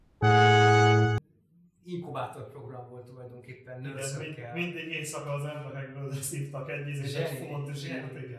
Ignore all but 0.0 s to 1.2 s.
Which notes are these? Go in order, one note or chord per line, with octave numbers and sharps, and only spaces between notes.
A2 G#4 F#5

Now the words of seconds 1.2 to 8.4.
ö, inkubátorprogram volt tulajdonképpen Igen, mind, nőszökkel. mindig éjszaka az emberekből szívtak egy ízés, egy Zseni, font, és igen.